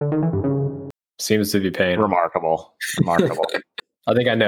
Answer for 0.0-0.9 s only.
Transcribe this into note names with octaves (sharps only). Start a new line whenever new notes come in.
D3
D#3
E3
G2
C#3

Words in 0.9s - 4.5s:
Seems to be paying. Remarkable. Remarkable. I think I know.